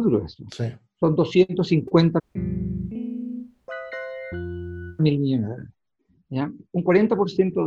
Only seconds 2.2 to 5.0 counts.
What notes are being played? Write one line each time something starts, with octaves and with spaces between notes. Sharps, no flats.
C#2 G2 B2 F3 G3
A3 B3
C5 E5 D#6 F#6 B6
C5 E5 F#6 A#6 C7
F2 F4 F#6